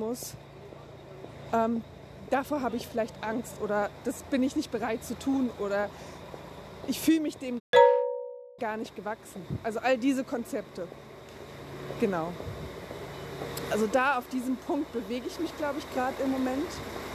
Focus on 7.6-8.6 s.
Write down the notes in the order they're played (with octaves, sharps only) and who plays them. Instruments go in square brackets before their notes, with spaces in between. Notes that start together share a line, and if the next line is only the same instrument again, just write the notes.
[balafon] B4 C#5 A#5